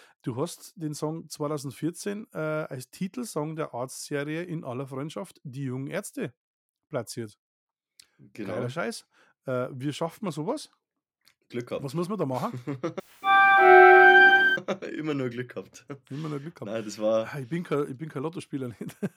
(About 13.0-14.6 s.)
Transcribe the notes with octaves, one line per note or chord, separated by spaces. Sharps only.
G5 D6
F#4 E5
G6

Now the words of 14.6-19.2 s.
Immer nur Glück gehabt. Immer noch Glück gehabt. Nein, das war, Ah, Ich bin kein, ich bin kein Lottospieler nicht.